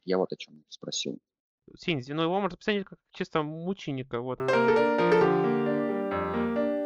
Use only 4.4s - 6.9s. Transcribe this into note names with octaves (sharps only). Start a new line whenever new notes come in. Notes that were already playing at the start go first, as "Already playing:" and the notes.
Already playing: C3
C5
A#3 A#4
A4
D4 A#4
F3 A#4
A4
D3 G4
A#3
D4
G3
F2
A#3
D4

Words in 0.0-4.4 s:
Я вот о чем спросил. Синзи, ну его можно посмотреть как чисто мученика, вот.